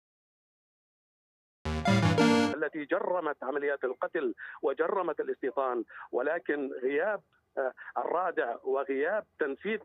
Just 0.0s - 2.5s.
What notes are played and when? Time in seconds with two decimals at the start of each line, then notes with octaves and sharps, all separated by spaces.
1.65 D#2
1.85 A2 G3 F5
2.02 G2 E3
2.18 A#3 D4 A#4